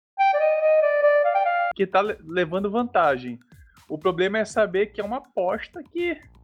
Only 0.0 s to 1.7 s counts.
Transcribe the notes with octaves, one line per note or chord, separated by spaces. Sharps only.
G5
D5
D#5
D#5
D5
D5
F5
G5
F5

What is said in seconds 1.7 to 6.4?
que tá le- levando vantagem. O problema é saber que é uma aposta que,